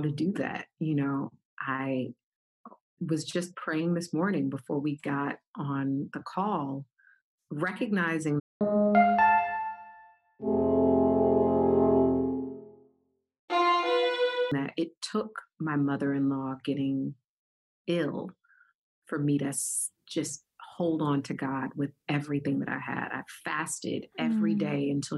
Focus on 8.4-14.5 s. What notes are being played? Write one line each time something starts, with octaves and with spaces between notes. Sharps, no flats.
G#3
F5
A5
F2 C3 A3 C4 G4 G#4
F4
B4